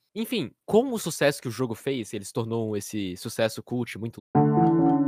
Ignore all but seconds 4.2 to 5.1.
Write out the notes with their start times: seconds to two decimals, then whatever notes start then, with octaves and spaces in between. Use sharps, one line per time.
4.35 D3 A3
4.57 E3
4.79 C#4